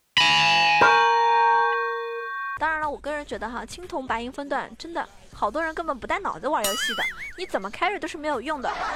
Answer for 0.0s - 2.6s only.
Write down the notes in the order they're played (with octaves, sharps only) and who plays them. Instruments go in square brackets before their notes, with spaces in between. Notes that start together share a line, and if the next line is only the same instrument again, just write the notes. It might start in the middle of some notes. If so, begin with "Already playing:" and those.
[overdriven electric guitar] G#5 B5 [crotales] A#6
[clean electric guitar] A#4 [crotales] C#6 G6